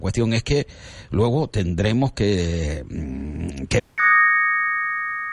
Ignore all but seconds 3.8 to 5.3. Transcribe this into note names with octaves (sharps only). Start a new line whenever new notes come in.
D6 D#6 F#6 G#6 A#6 C#7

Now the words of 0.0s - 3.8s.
cuestión es que luego tendremos que que